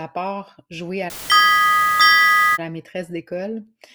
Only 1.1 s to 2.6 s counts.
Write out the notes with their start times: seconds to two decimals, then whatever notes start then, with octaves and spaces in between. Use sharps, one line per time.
1.30 D#6 G#6 B6 G7
2.00 D#6 G#6 B6 G7